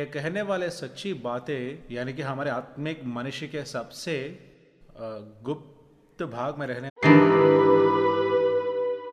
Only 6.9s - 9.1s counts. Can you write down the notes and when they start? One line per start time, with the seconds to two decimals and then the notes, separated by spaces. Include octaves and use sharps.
7.03 G#2 D#3 E3 D4 D#4 G4 B4 C7